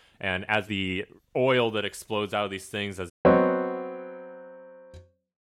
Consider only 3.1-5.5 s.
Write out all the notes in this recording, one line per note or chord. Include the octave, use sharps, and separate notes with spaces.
F#3 B3 C4 C#5 D#5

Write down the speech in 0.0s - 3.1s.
And as the oil that explodes out of these things, as